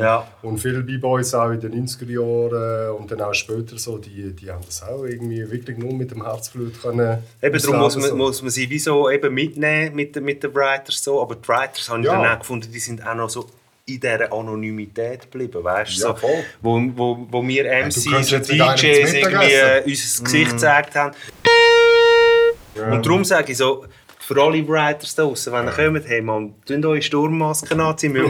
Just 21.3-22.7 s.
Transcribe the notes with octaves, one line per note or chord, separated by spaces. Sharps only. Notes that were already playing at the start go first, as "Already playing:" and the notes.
A#4